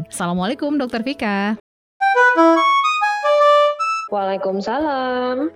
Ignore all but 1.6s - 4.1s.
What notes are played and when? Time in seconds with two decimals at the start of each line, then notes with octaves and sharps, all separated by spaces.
2.01 G5
2.15 B4
2.37 E4
2.56 C#6
2.84 D#6
3.02 G#5
3.24 D5
3.40 D5
3.79 E6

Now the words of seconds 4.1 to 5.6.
Waalaikumsalam.